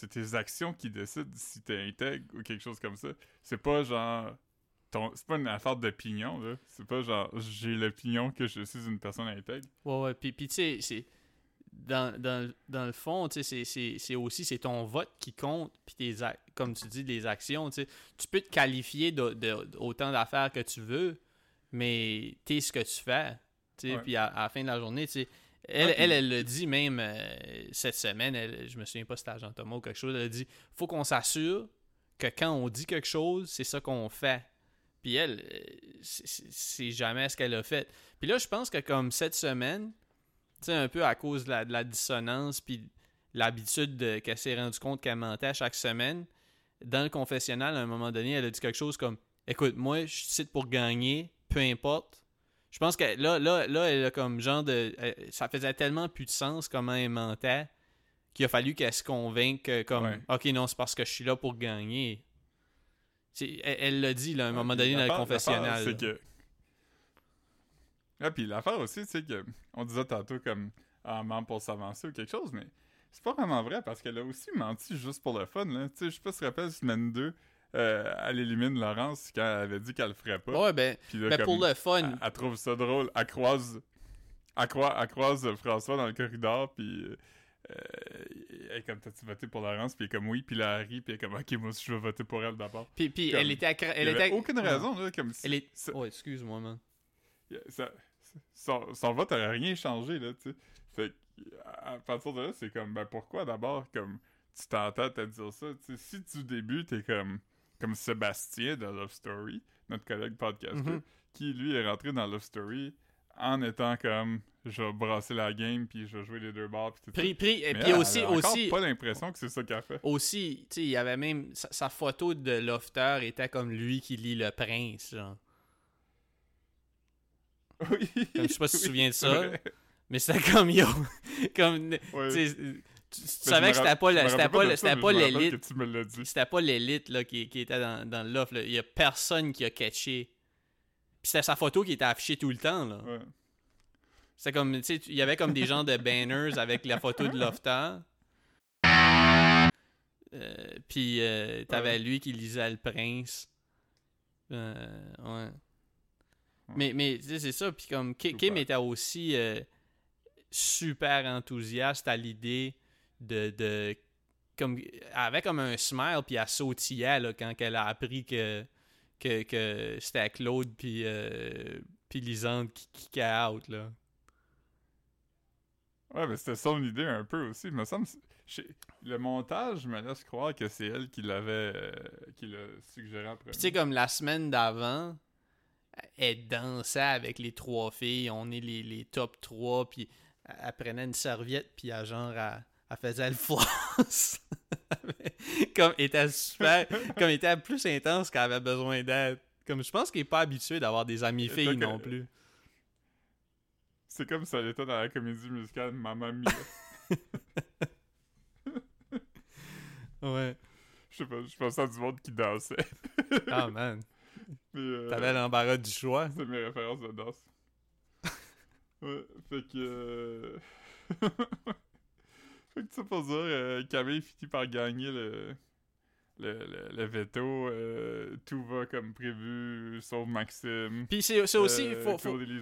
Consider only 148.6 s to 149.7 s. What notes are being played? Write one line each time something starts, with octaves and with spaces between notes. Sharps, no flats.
E2